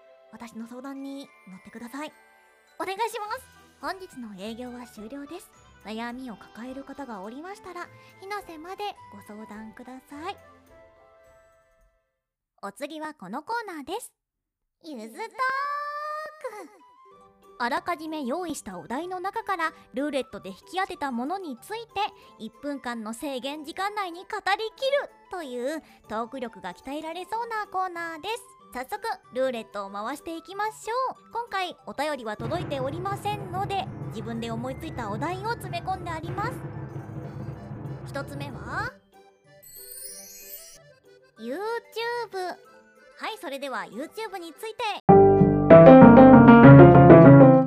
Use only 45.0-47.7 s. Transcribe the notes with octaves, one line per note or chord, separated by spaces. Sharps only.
G1 G3 G4
G1
E3 E4
C4
G1 A#3
C4
C#3 A#3
A#3
E1 C#3 C#4
F3 F4
C#3 F3 F4
E3 E4
C#3 E3 C#4
C4